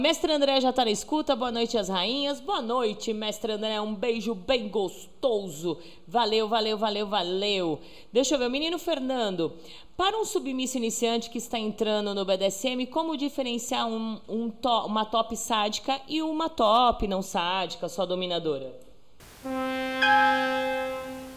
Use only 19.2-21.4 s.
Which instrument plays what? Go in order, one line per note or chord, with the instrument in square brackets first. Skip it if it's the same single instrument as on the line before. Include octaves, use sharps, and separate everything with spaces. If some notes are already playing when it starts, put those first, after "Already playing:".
[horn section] C4
[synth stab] G#5 G6 G#6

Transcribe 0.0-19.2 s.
mestre André já tá na escuta. Boa noite, as rainhas. Boa noite, mestre André. Um beijo bem gostoso. Valeu, valeu, valeu, valeu. Deixa eu ver. O menino Fernando. Para um submisso iniciante que está entrando no BDSM, como diferenciar um, um to- uma top sádica e uma top não sádica, só dominadora?